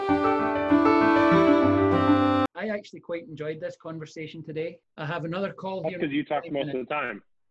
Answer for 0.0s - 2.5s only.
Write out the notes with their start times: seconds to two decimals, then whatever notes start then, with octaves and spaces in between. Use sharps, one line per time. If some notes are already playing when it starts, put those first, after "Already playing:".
Already playing: G4
0.09 D4
0.24 A4
0.39 A3
0.55 D5
0.70 D4 E4
0.85 A4
1.01 A3
1.16 D5
1.31 G3
1.47 D4
1.62 G2
1.77 G4
1.92 G3 C4
2.08 D4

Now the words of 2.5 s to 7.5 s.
I actually quite enjoyed this conversation today. I have another call That's here. because you talk five most minutes. of the time.